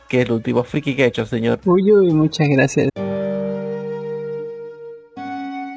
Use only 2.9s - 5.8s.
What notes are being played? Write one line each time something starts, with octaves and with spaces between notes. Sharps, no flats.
D3 G3 A#4 D5
C#4 F#5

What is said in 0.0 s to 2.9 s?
¿Qué es el último friki que ha hecho, señor? Uy, uy, muchas gracias.